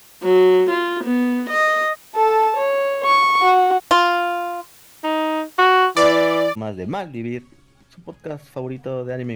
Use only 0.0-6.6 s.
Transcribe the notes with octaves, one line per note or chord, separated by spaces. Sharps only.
F#3
F4
B3
D#5
A4 A5
C#5
C#6
F#4
F4
D#4
F#4
E3 D5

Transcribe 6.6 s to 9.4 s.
más de Malvivir, su podcast favorito de anime